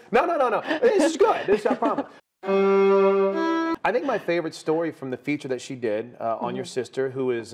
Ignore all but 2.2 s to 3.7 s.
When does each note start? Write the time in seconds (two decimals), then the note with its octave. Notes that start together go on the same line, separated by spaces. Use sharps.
2.45 G3
3.34 E4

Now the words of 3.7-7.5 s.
I think my favorite story from the feature that she did uh, on mm-hmm. your sister, who is.